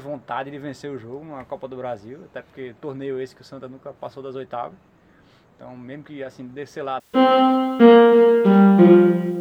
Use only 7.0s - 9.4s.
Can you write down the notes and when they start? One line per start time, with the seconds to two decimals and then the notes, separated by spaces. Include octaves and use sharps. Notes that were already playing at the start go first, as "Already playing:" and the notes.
7.14 C4
7.80 A#3
8.13 A#3
8.45 G3
8.78 F3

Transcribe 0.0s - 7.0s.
vontade de vencer o jogo na Copa do Brasil, até porque torneio esse que o Santa nunca passou das oitavas. Então, mesmo que assim, descer lá